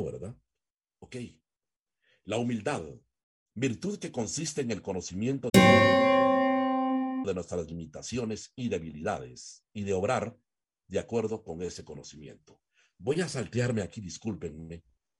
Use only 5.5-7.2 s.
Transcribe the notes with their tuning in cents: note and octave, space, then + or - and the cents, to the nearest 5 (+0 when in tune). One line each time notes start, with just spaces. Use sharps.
C4 +0 C#5 -20